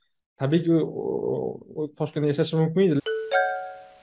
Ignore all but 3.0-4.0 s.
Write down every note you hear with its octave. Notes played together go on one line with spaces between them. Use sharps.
A4 F#6
C#5 D#5 F#5 F6 G6 G#6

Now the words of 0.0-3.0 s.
tabiiyki toshkentda yashashi mumkin edi.